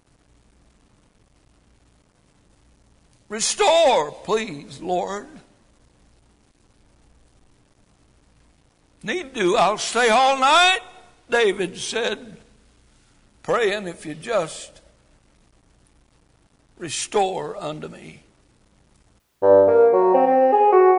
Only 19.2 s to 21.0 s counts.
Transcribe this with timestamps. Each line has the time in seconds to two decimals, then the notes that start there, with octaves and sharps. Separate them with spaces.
19.42 G2
19.68 A#3
19.93 F#3
20.14 C4
20.27 C4
20.52 G#4
20.72 F#4